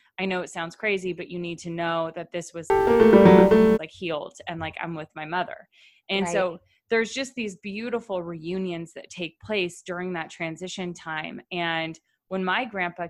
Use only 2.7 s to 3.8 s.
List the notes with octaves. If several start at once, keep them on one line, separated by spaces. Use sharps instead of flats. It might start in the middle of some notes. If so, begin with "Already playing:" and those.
Already playing: G4 A4
A#3
A3
G3
F#3
G3
A3